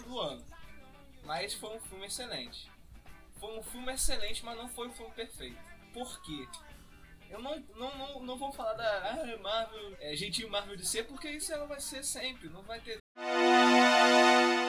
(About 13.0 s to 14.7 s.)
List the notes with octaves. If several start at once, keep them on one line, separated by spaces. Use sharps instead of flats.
B3 F4 D#5 F#5 A5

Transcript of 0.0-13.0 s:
do ano. Mas foi um filme excelente. Foi um filme excelente, mas não foi um filme perfeito. Por quê? Eu não, não, não, não vou falar da ah, Marvel, é, jeitinho Marvel de ser, porque isso ela vai ser sempre. Não vai, ter,